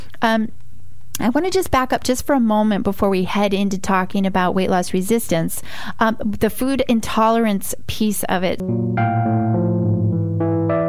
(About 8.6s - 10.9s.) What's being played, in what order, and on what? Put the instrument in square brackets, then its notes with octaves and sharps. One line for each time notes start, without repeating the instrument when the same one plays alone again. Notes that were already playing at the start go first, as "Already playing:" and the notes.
Already playing: [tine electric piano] F#3
A#2
A2 F5 G5
A2
F3
G#2
E3
E3
D5 E5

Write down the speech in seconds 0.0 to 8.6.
Um, I want to just back up just for a moment before we head into talking about weight loss resistance, um, the food intolerance piece of it.